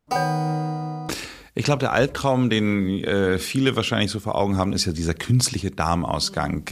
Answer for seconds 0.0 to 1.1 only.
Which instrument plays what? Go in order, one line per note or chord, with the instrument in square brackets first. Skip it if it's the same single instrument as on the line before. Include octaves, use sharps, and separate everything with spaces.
[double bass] D#3 [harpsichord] B3 [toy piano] C#5 G5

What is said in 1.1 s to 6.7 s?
Ich glaube, der Albtraum, den äh, viele wahrscheinlich so vor Augen haben, ist ja dieser künstliche Darmausgang.